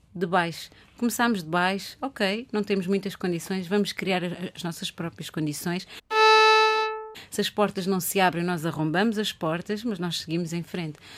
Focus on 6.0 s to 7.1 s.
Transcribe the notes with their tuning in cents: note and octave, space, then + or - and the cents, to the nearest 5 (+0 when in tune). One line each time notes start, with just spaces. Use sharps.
A4 -15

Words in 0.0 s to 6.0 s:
de baixo. Começamos de baixo, ok, não temos muitas condições, vamos criar as nossas próprias condições.